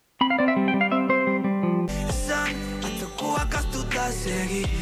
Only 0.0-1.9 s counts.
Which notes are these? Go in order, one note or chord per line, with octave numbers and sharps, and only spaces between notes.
C4 B5
F5
C4 D5
E5
G3
G5
G3
F5
C4 E5
C4 C5
G3
G3
F3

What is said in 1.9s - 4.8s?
Esan atzokuak astuta segi